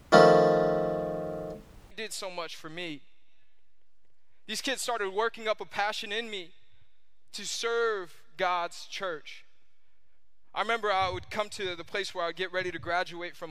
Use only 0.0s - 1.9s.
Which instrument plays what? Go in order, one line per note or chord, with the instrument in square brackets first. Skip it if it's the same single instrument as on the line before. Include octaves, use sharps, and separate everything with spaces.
[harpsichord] D#3 F3 A3 C#4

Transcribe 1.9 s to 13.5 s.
did so much for me. These kids started working up a passion in me to serve God's church. I remember I would come to the place where I'd get ready to graduate from